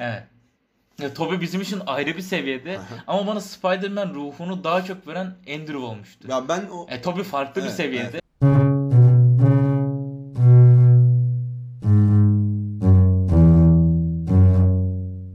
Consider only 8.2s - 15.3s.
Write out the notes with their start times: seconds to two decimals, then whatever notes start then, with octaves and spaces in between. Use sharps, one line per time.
8.42 C#3
8.91 B2
9.40 C#3
10.38 B2
11.84 G#2
12.82 F#2
13.30 E2
14.28 F#2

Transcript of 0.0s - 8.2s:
Evet. Ya, Tobey bizim için ayrı bir seviyede ama bana Spider-Man ruhunu daha çok veren Andrew olmuştu. Ya ben o E, Tobey farklı bir Evet, seviyede.